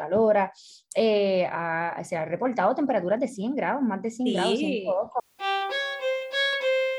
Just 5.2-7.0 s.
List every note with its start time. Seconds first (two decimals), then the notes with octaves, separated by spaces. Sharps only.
5.40 G4
5.71 C#5
6.00 C5
6.32 C#5
6.62 C5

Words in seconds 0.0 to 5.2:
tal hora. Eh, se ha reportado temperaturas de 100 grados, más de 100 grados, 100